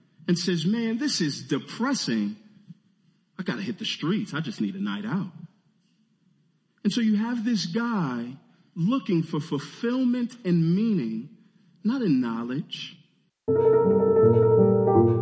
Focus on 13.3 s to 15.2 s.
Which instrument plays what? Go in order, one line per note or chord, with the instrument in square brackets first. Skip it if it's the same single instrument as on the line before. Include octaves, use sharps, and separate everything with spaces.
[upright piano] C3 A4
A#4
A4
A#4
G3 A4
A#4
A4
A#4
A4
A#2 A#4
A4
A#4
A4
G3
G4
A#2 F4